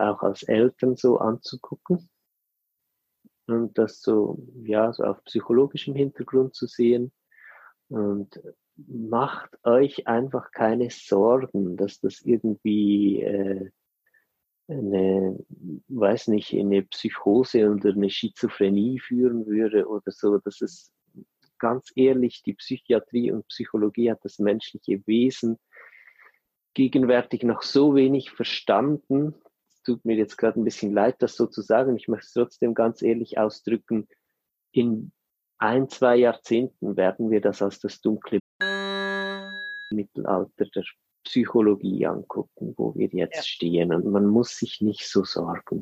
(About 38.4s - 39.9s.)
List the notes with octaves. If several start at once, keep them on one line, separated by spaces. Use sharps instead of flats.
G3 G#6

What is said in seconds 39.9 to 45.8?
Mittelalter der Psychologie angucken, wo wir jetzt ja. stehen. Und man muss sich nicht so Sorgen